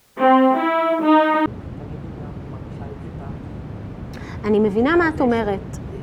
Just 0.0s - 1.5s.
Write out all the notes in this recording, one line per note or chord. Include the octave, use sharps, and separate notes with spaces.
C4
E4
D#4